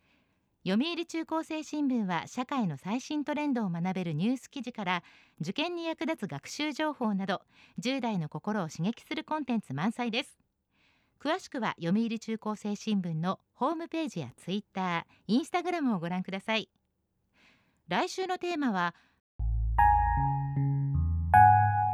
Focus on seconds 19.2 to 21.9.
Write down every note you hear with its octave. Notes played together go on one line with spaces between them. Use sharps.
A1
E2 G#5 A#5
C#3
C#3
E2
G#2 F#5 G#5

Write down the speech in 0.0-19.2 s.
読売中高生新聞は社会の最新トレンドを学べるニュース記事から受験に役立つ学習情報など 10代の心を刺激するコンテンツ満載です。詳しくは読売中高生新聞のホームページやツイッター、インスタグラムをご覧ください。来週のテーマは